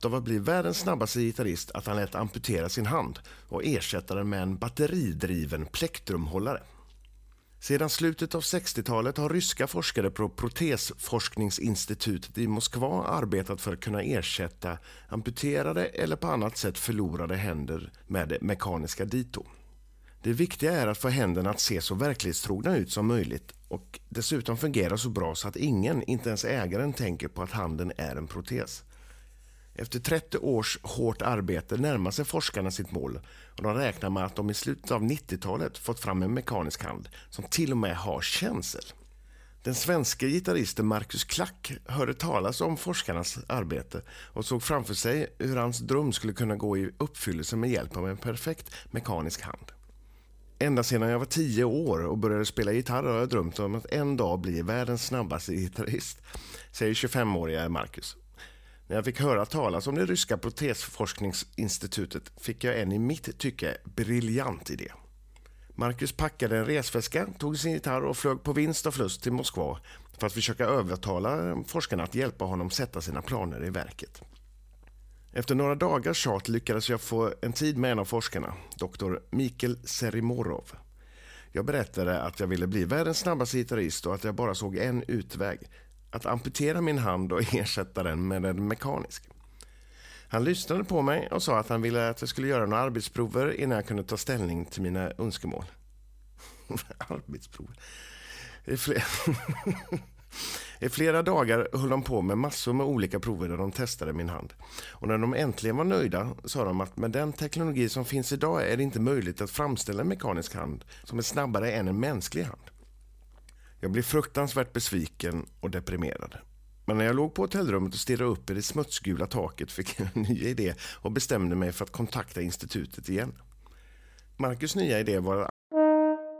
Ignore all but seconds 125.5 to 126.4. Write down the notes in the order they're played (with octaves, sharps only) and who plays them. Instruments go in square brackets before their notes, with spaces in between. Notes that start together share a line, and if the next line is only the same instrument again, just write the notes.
[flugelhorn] D#4